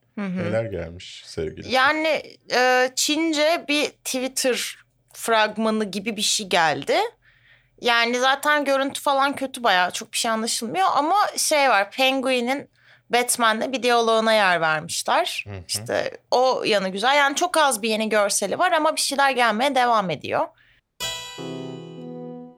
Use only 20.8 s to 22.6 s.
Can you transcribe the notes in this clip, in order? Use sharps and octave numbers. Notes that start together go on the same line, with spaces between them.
B4 E5 G5
C3 E3 F#4 G#4
B3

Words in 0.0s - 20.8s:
Neler gelmiş sevgili? Yani e, Çince bir Twitter fragmanı gibi bir şey geldi. Yani zaten görüntü falan kötü bayağı çok bir şey anlaşılmıyor ama şey var Penguin'in Batman'le bir diyaloğuna yer vermişler. İşte o yanı güzel. Yani çok az bir yeni görseli var ama bir şeyler gelmeye devam ediyor.